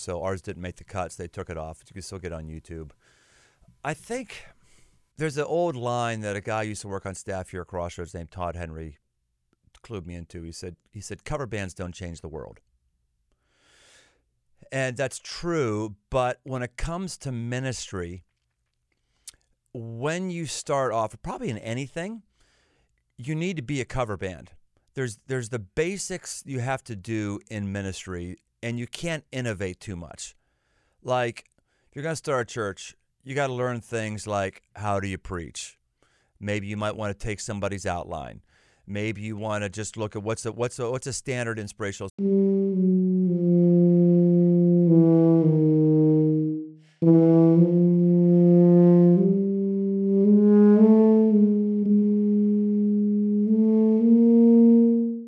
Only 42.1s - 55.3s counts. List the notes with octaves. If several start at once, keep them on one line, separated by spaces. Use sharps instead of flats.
G3
F#3
F3
E3
D#3
E3
F3
G3
G#3
A3
G#3
G#3
A3
A#3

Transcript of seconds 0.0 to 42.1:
So ours didn't make the cuts; they took it off. You can still get on YouTube. I think there's an old line that a guy used to work on staff here at Crossroads named Todd Henry clued me into. He said, "He said cover bands don't change the world." And that's true, but when it comes to ministry, when you start off, probably in anything, you need to be a cover band. There's there's the basics you have to do in ministry, and you can't innovate too much. Like if you're to start a church, you got to learn things like how do you preach. Maybe you might want to take somebody's outline. Maybe you want to just look at what's a what's a what's a standard inspirational